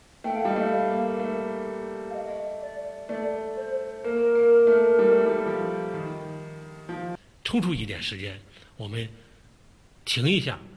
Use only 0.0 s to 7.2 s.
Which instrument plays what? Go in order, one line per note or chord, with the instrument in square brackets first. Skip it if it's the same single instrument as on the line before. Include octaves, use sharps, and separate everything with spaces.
[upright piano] A3 [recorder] G5
[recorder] F5
[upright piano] G3 [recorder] D#5
[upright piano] A3 [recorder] F5
[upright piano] A#3
A3
[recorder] F5
D#5
D5
[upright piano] A3 [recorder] D5
[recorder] C5
[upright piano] A#3 [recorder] A#4
[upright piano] A#3
A3
G3
A3
G3
F3
D#3
F3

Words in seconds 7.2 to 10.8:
抽出一点时间，我们停一下，